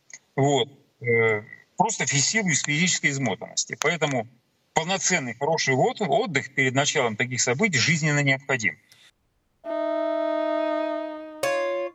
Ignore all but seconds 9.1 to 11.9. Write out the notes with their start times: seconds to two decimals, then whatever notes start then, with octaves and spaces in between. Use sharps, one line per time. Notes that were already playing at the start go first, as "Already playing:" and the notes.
9.66 D#4 E5
11.43 F4 C#5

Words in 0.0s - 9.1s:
Вот. Э, просто в силу физической измотанности. Поэтому полноценный хороший отдых перед началом таких событий жизненно необходим.